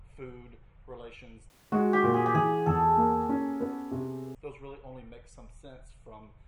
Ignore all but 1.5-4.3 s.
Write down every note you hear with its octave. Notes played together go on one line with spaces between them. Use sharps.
G#3 F#4
G4
A#2
G#4
G4
E3 G#4
E2 A4
A#3
C#4
B3
C3